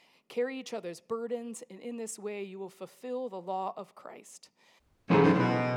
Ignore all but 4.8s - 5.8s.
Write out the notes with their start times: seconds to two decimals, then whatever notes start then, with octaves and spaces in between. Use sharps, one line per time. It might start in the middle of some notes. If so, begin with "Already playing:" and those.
5.10 G#2 F#3 C#4 E4 A4
5.24 G#2
5.34 C#3
5.38 B2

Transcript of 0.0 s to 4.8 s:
Carry each other's burdens, and in this way you will fulfill the law of Christ.